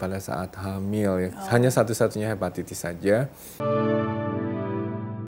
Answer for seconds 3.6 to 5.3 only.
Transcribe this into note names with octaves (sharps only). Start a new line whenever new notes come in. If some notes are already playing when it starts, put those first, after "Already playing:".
Already playing: A2 C3 A3 D4 A4 D5
A2
G2
G2 B3 E4 G4
A2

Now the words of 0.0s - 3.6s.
pada saat hamil ya. Oh. Hanya satu-satunya hepatitis saja